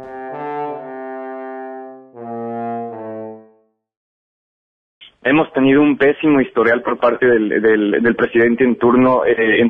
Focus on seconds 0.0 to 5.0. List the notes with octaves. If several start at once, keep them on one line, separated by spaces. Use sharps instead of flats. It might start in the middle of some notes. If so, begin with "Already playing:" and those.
Already playing: C3
D3
C3
A#2
A2